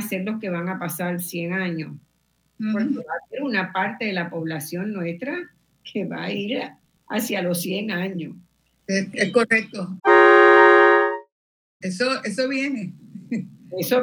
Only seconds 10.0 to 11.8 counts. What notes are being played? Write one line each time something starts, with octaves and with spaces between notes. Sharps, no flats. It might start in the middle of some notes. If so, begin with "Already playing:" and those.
F4 G#4 C#5 G5 A#5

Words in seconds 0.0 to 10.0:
ser los que van a pasar 100 años. Porque va a ser una parte de la población nuestra que va a ir hacia los 100 años. Es, correcto,